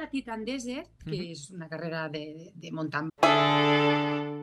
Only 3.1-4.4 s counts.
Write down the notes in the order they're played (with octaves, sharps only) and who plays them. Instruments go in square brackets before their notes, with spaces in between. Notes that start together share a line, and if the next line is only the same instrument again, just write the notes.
[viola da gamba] D3 [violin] D4 A4 [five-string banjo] G#4 E5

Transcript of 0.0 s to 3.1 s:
la Titan Desert, que es una carrera de, de, mountain